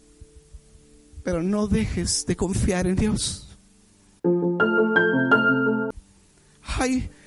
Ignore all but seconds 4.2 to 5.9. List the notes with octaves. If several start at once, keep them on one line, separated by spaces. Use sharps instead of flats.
F3
F3
A3 F6
A3
F3 G6
C3
A3 F6
C3
A3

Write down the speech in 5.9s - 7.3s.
Ay,